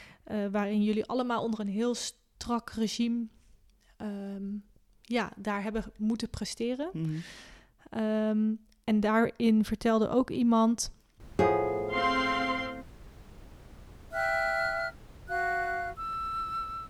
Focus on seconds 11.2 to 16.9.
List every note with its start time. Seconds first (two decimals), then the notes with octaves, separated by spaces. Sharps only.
11.39 A2 F3 B3 G#4
11.92 C4 F5 C6
14.13 E5 G5 F6 F#6
15.28 F#4 F5 F#6
15.95 E6